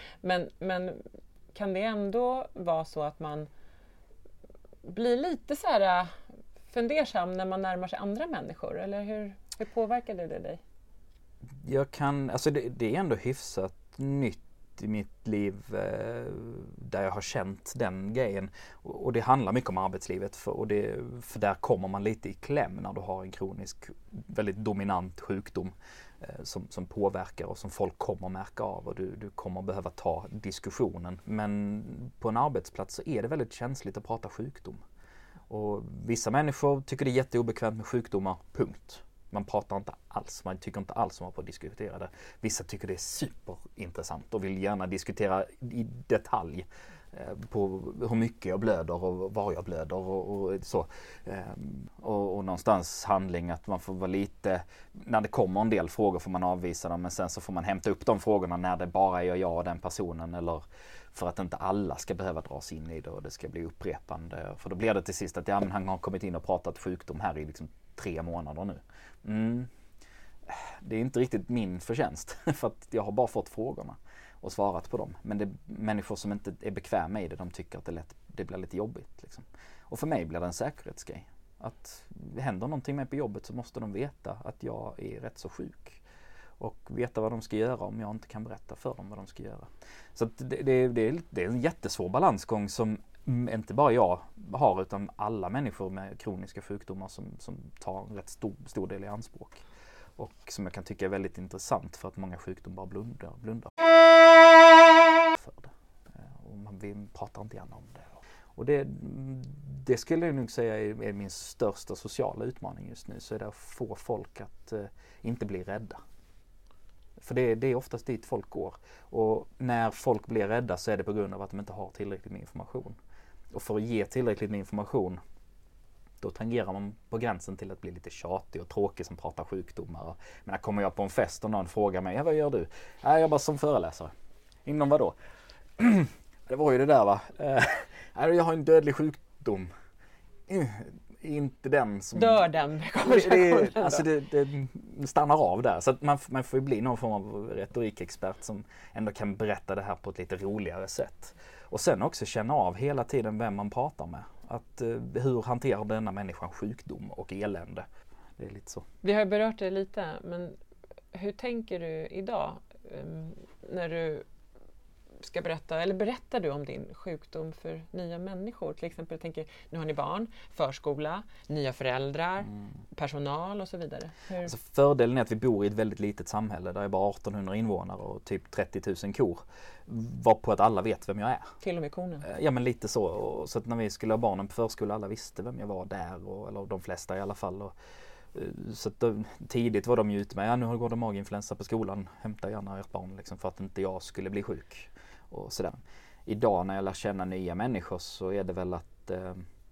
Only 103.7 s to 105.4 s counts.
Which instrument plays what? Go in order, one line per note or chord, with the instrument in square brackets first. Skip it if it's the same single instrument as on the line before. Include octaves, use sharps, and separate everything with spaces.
[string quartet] E4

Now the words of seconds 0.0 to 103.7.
Men, men kan det ändå vara så att man blir lite så här äh, fundersam när man närmar sig andra människor? Eller hur, hur påverkar det dig? Jag kan, alltså det, det är ändå hyfsat nytt i mitt liv eh, där jag har känt den grejen. Och, och det handlar mycket om arbetslivet för, och det, för där kommer man lite i kläm när du har en kronisk, väldigt dominant sjukdom eh, som, som påverkar och som folk kommer märka av och du, du kommer behöva ta diskussionen. Men på en arbetsplats så är det väldigt känsligt att prata sjukdom. Och vissa människor tycker det är jätteobekvämt med sjukdomar, punkt. Man pratar inte alls, man tycker inte alls om att diskutera det. Vissa tycker det är superintressant och vill gärna diskutera i detalj eh, på hur mycket jag blöder och var jag blöder och, och så. Ehm, och, och någonstans handling att man får vara lite, när det kommer en del frågor får man avvisa dem men sen så får man hämta upp de frågorna när det bara är jag och den personen eller för att inte alla ska behöva dras in i det och det ska bli upprepande. För då blir det till sist att ja, men han har kommit in och pratat sjukdom här i liksom tre månader nu. Mm. Det är inte riktigt min förtjänst för att jag har bara fått frågorna och svarat på dem. Men det är människor som inte är bekväma i det, de tycker att det, lätt, det blir lite jobbigt. Liksom. Och för mig blir det en säkerhetsgrej. Att händer någonting med på jobbet så måste de veta att jag är rätt så sjuk. Och veta vad de ska göra om jag inte kan berätta för dem vad de ska göra. Så det, det, det, är, det är en jättesvår balansgång som inte bara jag har utan alla människor med kroniska sjukdomar som, som tar en rätt stor, stor del i anspråk. Och som jag kan tycka är väldigt intressant för att många sjukdomar bara blundar, blundar